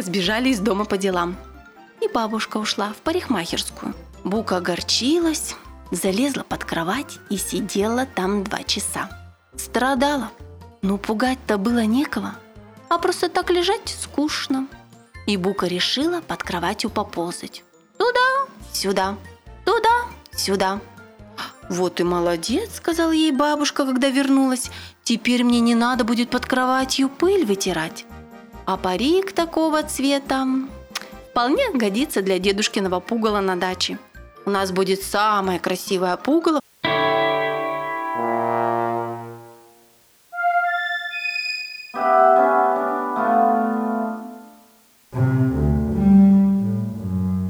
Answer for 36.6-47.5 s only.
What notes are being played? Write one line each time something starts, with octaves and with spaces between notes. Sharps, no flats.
D3 E4 G4 C#5
A#2
F5
A6
D#7
B3 G4 E5 F#5
B3 C#4 B4
D4
A3 B3 F4
C3
D2
G3
A2
F#2